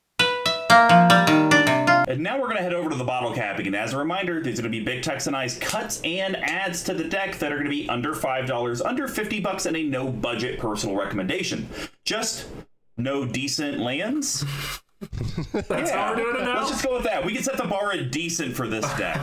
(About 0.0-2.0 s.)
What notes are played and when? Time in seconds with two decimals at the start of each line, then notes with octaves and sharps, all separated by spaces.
0.19 B4
0.46 E5
0.70 A#3
0.89 F3
1.10 G3
1.27 D#3
1.51 D4
1.67 C3
1.87 F4